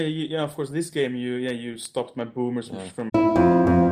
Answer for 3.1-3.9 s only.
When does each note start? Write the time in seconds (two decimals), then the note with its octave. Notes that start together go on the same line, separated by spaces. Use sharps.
3.14 E4
3.36 F2
3.67 F2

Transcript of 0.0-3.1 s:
yeah. Of course, this game you yeah you stopped my boomers Yeah. from